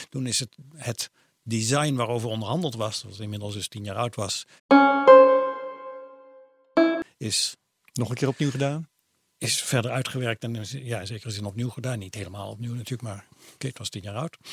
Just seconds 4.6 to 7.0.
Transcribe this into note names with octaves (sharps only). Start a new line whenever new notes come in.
C#4
C5
E4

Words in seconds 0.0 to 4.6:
Toen is het, het design waarover onderhandeld was, dat inmiddels dus tien jaar oud was,